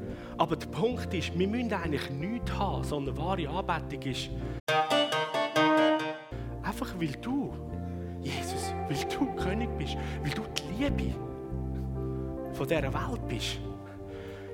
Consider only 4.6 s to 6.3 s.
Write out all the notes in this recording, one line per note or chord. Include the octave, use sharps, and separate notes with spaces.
D#3
A3 D4
D#3
A3 D4
D#3 D#4
A#3 D4
D#3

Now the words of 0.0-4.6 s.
Aber der Punkt ist, wir müssen eigentlich nichts haben, sondern wahre Anbetung ist